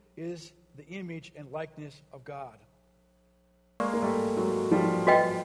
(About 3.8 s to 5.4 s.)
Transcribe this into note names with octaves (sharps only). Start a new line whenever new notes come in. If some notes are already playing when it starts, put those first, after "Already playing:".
Already playing: G#3 A#3 B4 D5 F5 A#5 C#6
A#3
G3 A3
F#3 G#3
F3 G3
F#4 B4 D#5 G5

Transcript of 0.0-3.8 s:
is the image and likeness of God.